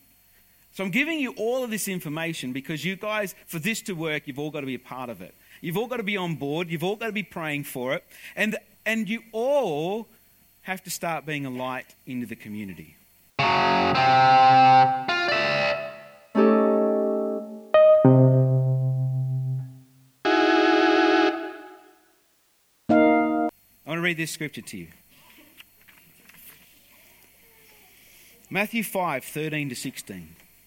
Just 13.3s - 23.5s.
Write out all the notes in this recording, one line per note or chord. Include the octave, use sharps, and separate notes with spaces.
C#3 F#3
C3 C4
F4
D5 E5
A3 C#4 D#4 G4 A4
D#5
C3
D#4 E4 F#4 G#4
A#3 D#4 F5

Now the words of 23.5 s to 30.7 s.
I want to read this scripture to you. Matthew 5 13 to 16.